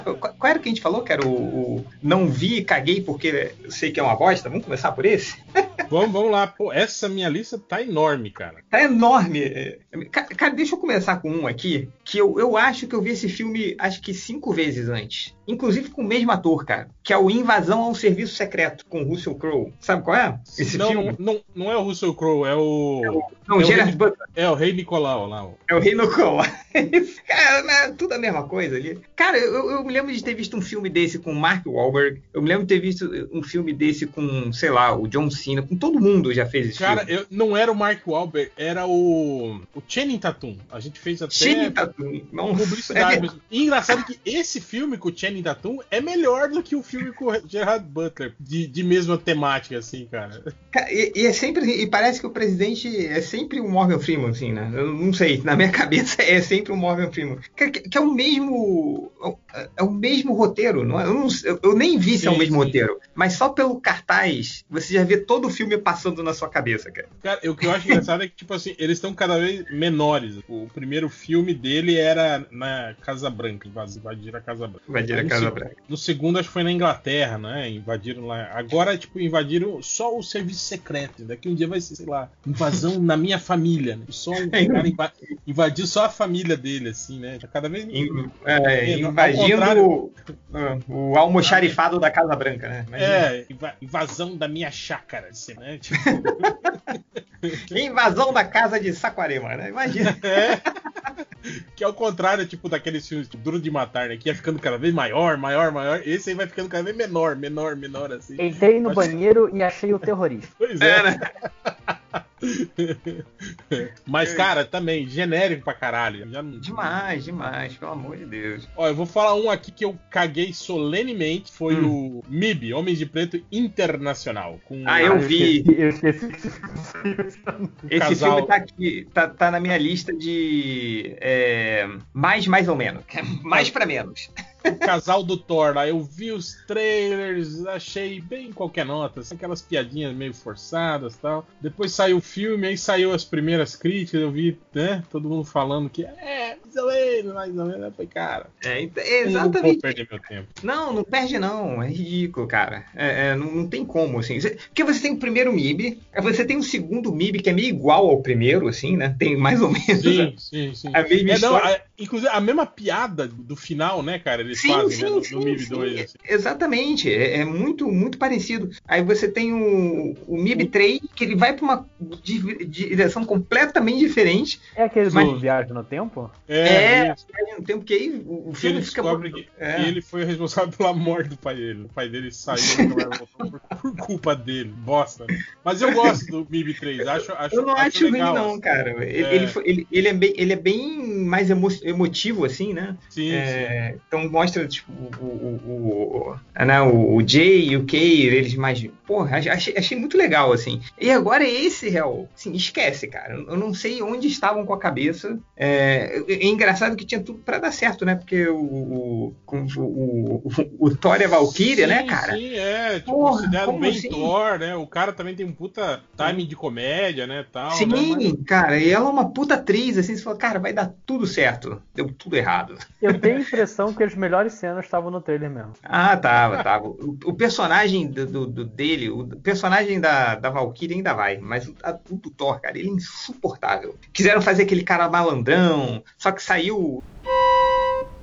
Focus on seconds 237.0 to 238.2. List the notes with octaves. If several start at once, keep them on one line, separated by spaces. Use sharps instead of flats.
C5 B5